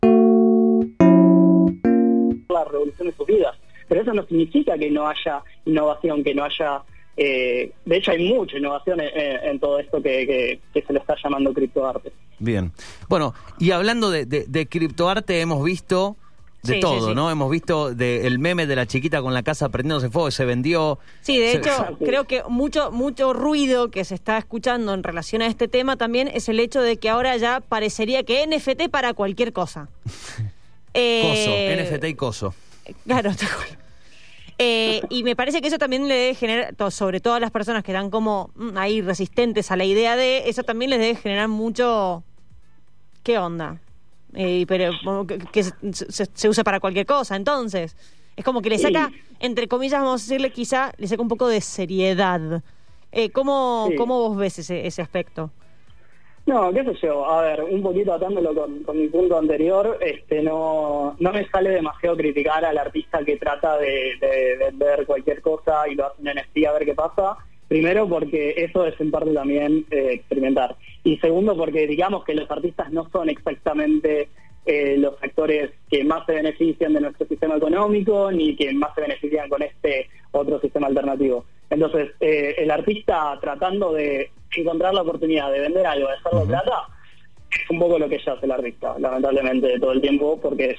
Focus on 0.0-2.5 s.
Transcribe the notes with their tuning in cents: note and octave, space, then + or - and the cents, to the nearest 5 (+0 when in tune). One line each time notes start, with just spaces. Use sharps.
A3 +45 F#4 +0
F3 +45 C#4 +0 E4 -10
A#3 +0 C#4 +0 F4 +0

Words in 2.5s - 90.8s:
la revolución de sus vidas, pero eso no significa que no haya innovación, que no haya eh, de hecho, hay mucha innovación en, todo esto que, se lo está llamando criptoarte. Bien. Bueno, y hablando de, de, criptoarte, hemos visto de todo, ¿no? Hemos visto de, el meme de la chiquita con la casa prendiéndose fuego, se vendió. Sí, de hecho, creo que mucho, mucho ruido que se está escuchando en relación a este tema también es el hecho de que ahora ya parecería que NFT para cualquier cosa. eh, coso, NFT y coso. Claro, te eh, y me parece que eso también le debe generar, sobre todo a las personas que están como mm, ahí resistentes a la idea de, eso también les debe generar mucho... ¿Qué onda? Eh, pero que, se, usa para cualquier cosa, entonces. Es como que le saca, entre comillas, vamos a decirle quizá, le saca un poco de seriedad. Eh, ¿cómo, ¿Cómo vos ves ese, ese aspecto? No, qué sé yo, a ver, un poquito atándolo con, mi punto anterior, este no, no me sale demasiado criticar al artista que trata de, de vender cualquier cosa y lo hace en NFT a ver qué pasa. Primero porque eso es en parte también eh, experimentar. Y segundo porque digamos que los artistas no son exactamente eh, los actores que más se benefician de nuestro sistema económico ni que más se benefician con este otro sistema alternativo. Entonces, eh, el artista tratando de encontrar la oportunidad de vender algo, de hacerlo plata, es un poco lo que ya hace el artista, lamentablemente, todo el tiempo, porque